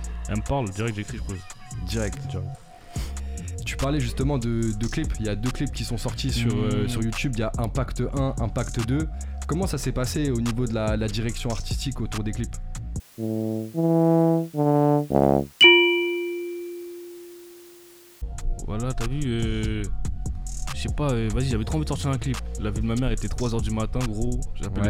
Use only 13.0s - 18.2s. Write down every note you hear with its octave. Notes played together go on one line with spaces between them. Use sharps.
A2
E3
D3
C#2
F4 D7 F#7